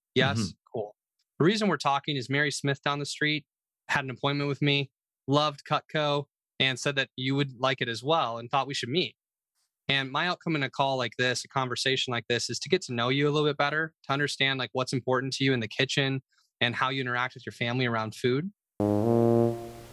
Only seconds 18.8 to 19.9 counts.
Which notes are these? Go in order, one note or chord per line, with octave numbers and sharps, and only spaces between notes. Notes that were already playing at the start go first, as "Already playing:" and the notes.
Already playing: G#2
A#2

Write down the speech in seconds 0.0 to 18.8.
Yes, Mhm. cool. The reason we're talking is Mary Smith down the street had an appointment with me, loved Cutco, and said that you would like it as well and thought we should meet. And my outcome in a call like this, a conversation like this, is to get to know you a little bit better, to understand like what's important to you in the kitchen and how you interact with your family around food.